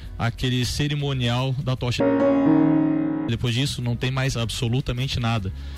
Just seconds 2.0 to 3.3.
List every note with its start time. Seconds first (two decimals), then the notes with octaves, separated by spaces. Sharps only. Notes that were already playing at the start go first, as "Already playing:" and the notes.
Already playing: A#1 A#3 C#4
2.20 C#4
2.46 D#3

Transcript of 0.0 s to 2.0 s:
aquele cerimonial da tocha.